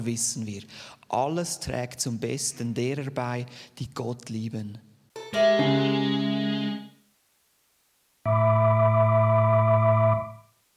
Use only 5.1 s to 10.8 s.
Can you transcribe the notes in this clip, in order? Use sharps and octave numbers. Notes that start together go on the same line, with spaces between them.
A4
G#3 G4 A#4 E5
C#3
A2 E5 B5 D6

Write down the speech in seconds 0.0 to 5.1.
wissen wir. Alles trägt zum Besten derer bei, die Gott lieben.